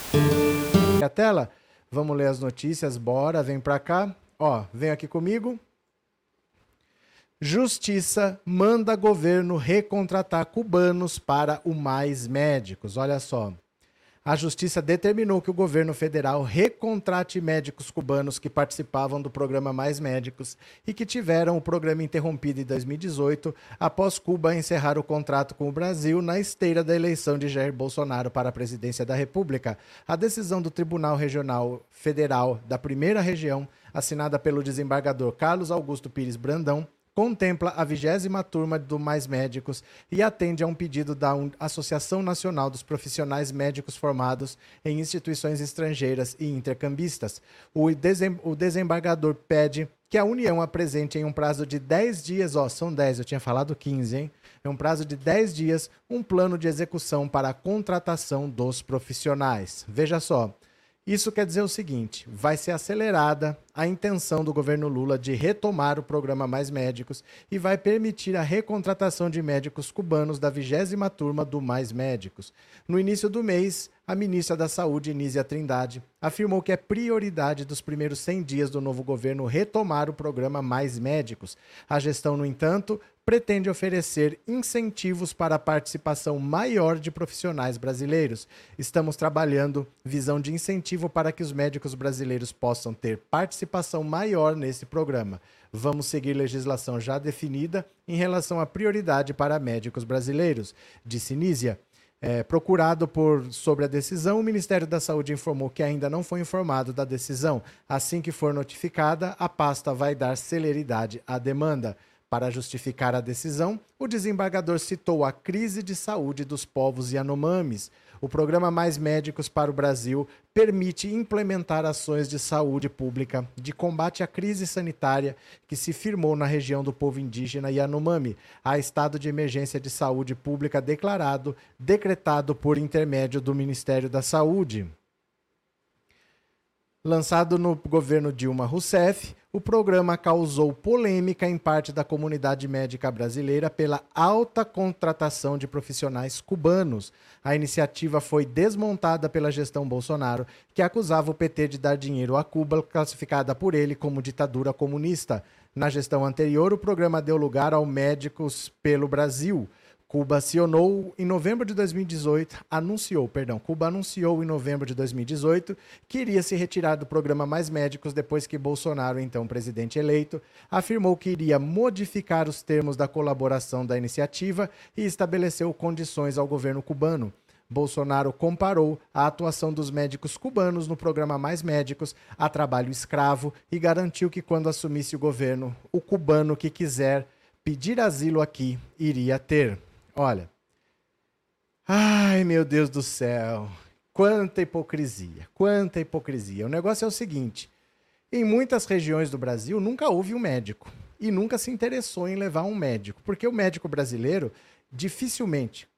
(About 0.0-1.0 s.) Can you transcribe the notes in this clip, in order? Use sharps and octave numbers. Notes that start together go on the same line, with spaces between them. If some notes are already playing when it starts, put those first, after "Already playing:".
D3
D4
G3